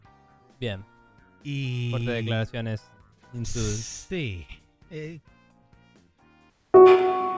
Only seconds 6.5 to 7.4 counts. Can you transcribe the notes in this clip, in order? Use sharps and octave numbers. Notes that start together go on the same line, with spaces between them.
F#4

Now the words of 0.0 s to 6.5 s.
Bien. Y. Fuertes declaraciones. Sí. Eh,